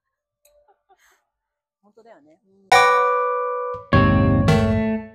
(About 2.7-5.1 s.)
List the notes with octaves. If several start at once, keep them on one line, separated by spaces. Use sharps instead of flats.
B4 C#5 F#5 G5 D6 A#6
F1 A#1 D#2 G#2 C3 C4 C#5
D#3 A3